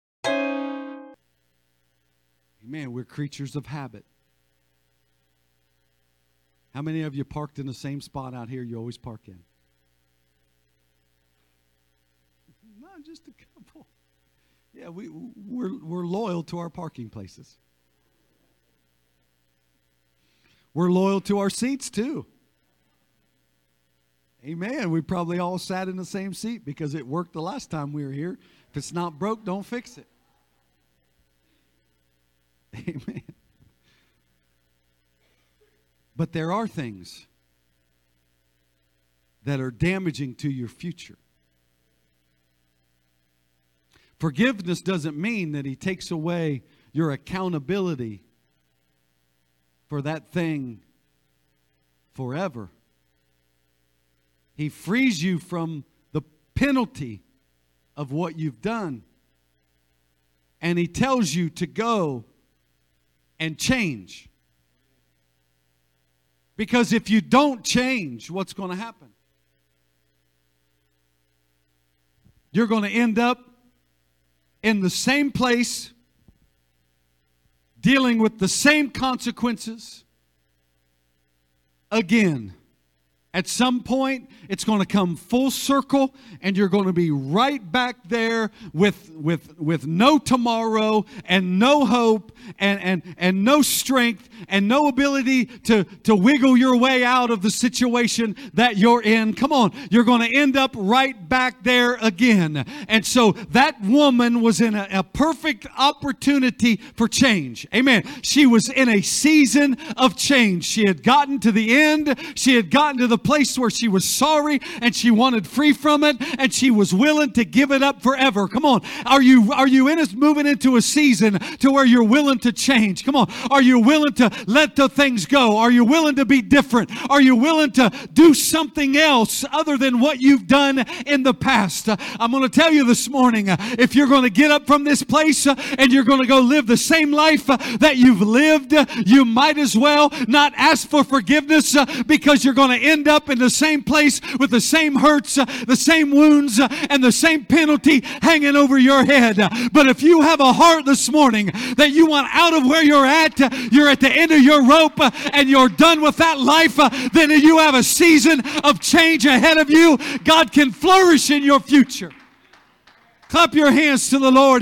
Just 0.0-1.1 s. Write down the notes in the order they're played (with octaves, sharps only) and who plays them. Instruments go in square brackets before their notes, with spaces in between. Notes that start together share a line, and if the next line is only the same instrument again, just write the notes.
[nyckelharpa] C#4 D#4 [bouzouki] C5 G#5 [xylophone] C#5 E5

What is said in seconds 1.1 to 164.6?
Amen. We're creatures of habit. How many of you parked in the same spot out here you always park in? Not just a couple. Yeah, we, we're, we're loyal to our parking places. We're loyal to our seats too. Amen. We probably all sat in the same seat because it worked the last time we were here. If it's not broke, don't fix it. Amen. But there are things that are damaging to your future. Forgiveness doesn't mean that He takes away your accountability for that thing forever. He frees you from the penalty of what you've done. And he tells you to go and change. Because if you don't change, what's going to happen? You're going to end up in the same place, dealing with the same consequences again. At some point, it's going to come full circle, and you're going to be right back there with, with, with no tomorrow and no hope and, and, and no strength and no ability to, to wiggle your way out of the situation that you're in. Come on, you're going to end up right back there again. And so that woman was in a, a perfect opportunity for change. Amen. She was in a season of change. She had gotten to the end, she had gotten to the place where she was sorry and she wanted free from it and she was willing to give it up forever. Come on. Are you are you in us moving into a season to where you're willing to change? Come on. Are you willing to let the things go? Are you willing to be different? Are you willing to do something else other than what you've done in the past? I'm going to tell you this morning if you're going to get up from this place and you're going to go live the same life that you've lived, you might as well not ask for forgiveness because you're going to end up in the same place with the same hurts, uh, the same wounds, uh, and the same penalty hanging over your head. But if you have a heart this morning that you want out of where you're at, uh, you're at the end of your rope, and you're done with that life, then you have a season of change ahead of you. God can flourish in your future. Clap your hands to the Lord.